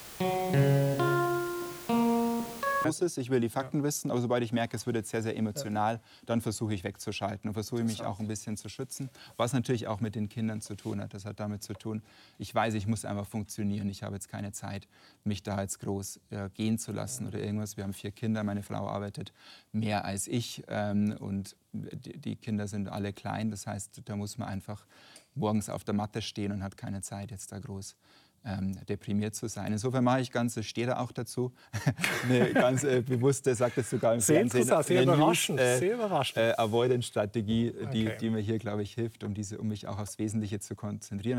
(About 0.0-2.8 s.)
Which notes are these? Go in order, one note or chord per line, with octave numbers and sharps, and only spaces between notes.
F#3
C#3
F4
A#3
C#5